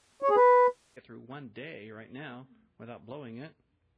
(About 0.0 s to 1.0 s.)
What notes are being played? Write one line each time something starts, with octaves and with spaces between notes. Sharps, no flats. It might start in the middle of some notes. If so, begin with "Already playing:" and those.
C#5
G#4
B4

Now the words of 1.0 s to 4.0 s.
it through one day right now without blowing it.